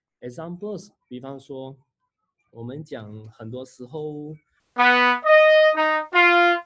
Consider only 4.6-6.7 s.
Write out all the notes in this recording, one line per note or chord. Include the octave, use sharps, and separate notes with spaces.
B3
D#5
D#4
F4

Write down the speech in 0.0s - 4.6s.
Examples，比方说，我们讲很多时候，